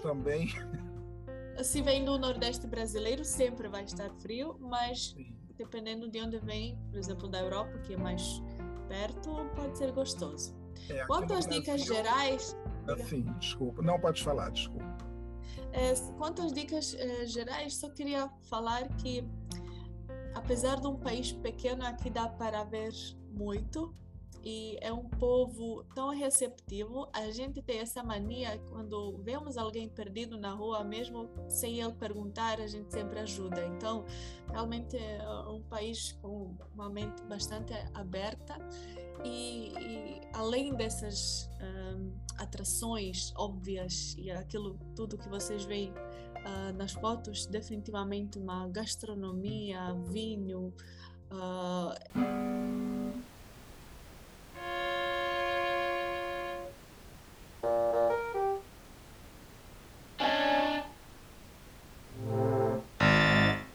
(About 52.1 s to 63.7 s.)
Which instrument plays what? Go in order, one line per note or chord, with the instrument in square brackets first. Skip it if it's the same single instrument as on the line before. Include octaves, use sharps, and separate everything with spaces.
[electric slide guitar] G3 B3 G#4 D5 F#5
[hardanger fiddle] F4 C#5
[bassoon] A#2
A#2
A#4
G4
[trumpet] C#4 [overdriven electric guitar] D4 D#5 [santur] G#5 A5
[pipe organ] A2 C3
[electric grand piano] G#1 [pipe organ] G#2 A6